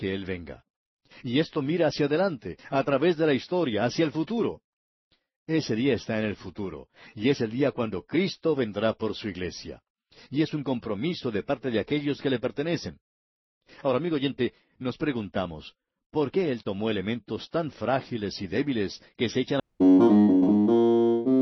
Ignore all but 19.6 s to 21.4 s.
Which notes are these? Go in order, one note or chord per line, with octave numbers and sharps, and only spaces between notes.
F#2
A#2
G#2
F#2
F#2
G#2
A#2
C3